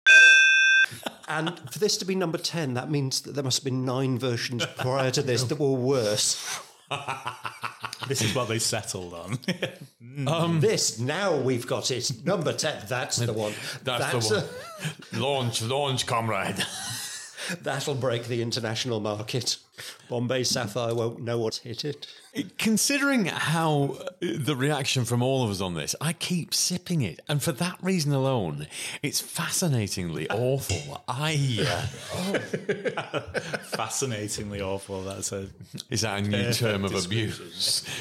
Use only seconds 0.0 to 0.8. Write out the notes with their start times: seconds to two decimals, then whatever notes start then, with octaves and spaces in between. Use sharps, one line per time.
0.07 G6 D#7 E7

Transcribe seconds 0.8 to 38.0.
and for this to be number 10, that means that there must have been nine versions prior to this that were worse. this is what they settled on. um, this, now we've got it. Number 10, that's the one. That's, that's the one. A- launch, launch, comrade. That'll break the international market. Bombay Sapphire won't know what's hit it. Considering how uh, the reaction from all of us on this, I keep sipping it, and for that reason alone, it's fascinatingly awful. I uh, fascinatingly awful. That's a is that a new term of abuse?